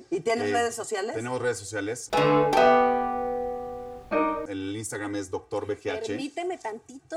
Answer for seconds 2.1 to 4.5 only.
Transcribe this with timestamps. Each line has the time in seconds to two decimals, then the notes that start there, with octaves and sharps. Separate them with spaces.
2.13 D3 A3 B4 G#5
2.53 B3 G4 A4 B4 E5
4.11 D4 D#4 A#4